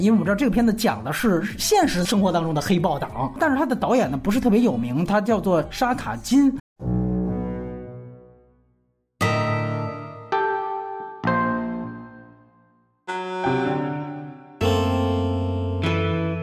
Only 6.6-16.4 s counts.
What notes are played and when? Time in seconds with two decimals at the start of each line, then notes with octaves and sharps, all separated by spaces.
6.81 B1
7.26 B2
9.21 A2 D3 A#4 D#5 E5
10.32 G4 A4 G5
11.24 A#1 C5
13.08 F#3
13.44 C3 G5
13.65 D3
14.61 F#2 A3 A#3 C4 A4
15.83 E3 A4 B4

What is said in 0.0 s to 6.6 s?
因为我们知道这个片子讲的是现实生活当中的黑豹党，但是他的导演呢不是特别有名，他叫做沙卡金。